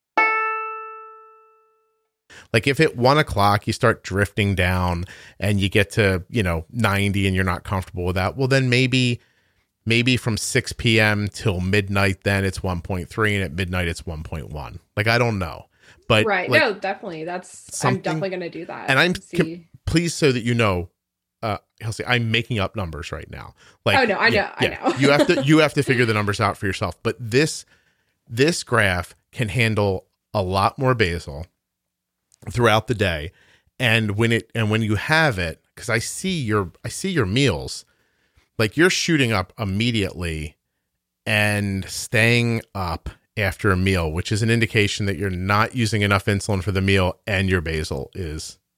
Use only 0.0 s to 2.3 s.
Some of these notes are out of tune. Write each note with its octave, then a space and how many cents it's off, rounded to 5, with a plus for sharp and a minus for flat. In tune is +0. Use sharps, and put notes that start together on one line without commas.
A4 +0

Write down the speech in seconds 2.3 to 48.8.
like if at one o'clock you start drifting down and you get to, you know, 90 and you're not comfortable with that, well, then maybe, maybe from 6 p.m. till midnight, then it's 1.3 and at midnight it's 1.1. Like, I don't know. But right. like, no, definitely. That's, I'm definitely going to do that. and I'm com- please so that you know uh Kelsey, I'm making up numbers right now. Like Oh, no, I yeah, know, I yeah. know. you have to you have to figure the numbers out for yourself. But this this graph can handle a lot more basal throughout the day. And when it and when you have it, because I see your I see your meals, like you're shooting up immediately and staying up after a meal, which is an indication that you're not using enough insulin for the meal and your basal is